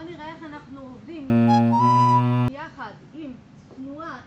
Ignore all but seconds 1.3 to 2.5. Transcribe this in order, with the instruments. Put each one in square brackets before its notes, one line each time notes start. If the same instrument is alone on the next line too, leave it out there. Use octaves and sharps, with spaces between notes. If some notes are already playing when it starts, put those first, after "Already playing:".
Already playing: [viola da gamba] A#2
[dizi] G#5
A#5
[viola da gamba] B2 [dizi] B5